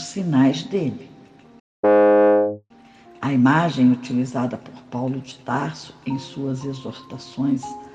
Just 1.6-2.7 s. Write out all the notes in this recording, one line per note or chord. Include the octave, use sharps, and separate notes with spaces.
G#2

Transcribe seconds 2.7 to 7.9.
A imagem utilizada por Paulo de Tarso em suas exortações